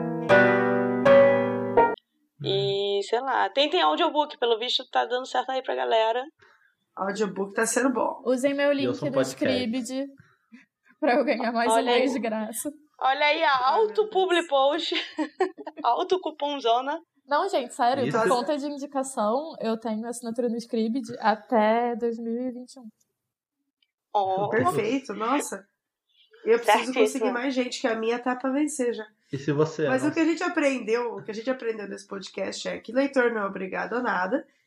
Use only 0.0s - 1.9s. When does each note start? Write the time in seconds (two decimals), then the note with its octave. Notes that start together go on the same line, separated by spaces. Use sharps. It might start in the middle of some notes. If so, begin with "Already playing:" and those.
Already playing: E3 A#3
0.29 B2 G3 B3 F#4 D5
1.05 A#2 G3 B3 C#5
1.77 A#4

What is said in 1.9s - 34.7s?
E, sei lá, tentem audiobook, pelo visto tá dando certo aí pra galera. Audiobook tá sendo bom. Usem meu eu link do. Scribd pra eu ganhar mais Olha um mês de graça. Olha aí a auto publi post, auto cupomzona. Não, gente, sério, Isso. por conta de indicação, eu tenho assinatura no Scribd até 2021. Oh, Perfeito, nossa. Eu preciso Certíssimo. conseguir mais gente, que a minha tá pra vencer já. E se você. Mas não- o que a gente aprendeu, o que a gente aprendeu nesse podcast é que leitor não é obrigado a nada.